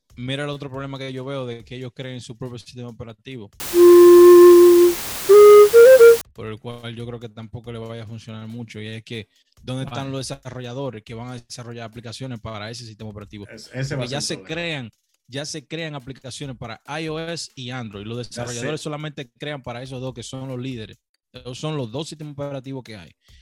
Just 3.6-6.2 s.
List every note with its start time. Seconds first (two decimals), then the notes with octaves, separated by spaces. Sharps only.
3.74 F4
5.29 G4
5.34 G#4
5.74 A#4
5.86 C5
5.99 A#4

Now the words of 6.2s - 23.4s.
por el cual yo creo que tampoco le vaya a funcionar mucho, y es que ¿dónde están los desarrolladores que van a desarrollar aplicaciones para ese sistema operativo? ya se crean, ya se crean aplicaciones para iOS y Android. Los desarrolladores solamente crean para esos dos que son los líderes. Esos son los dos sistemas operativos que hay.